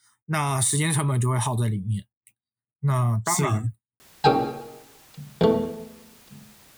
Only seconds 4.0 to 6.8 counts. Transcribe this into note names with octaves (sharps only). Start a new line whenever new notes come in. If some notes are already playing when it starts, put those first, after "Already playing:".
A#2 C#3 D#4 G5 G#5
E2 A3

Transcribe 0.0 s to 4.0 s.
那时间成本就会耗在里面。那当然，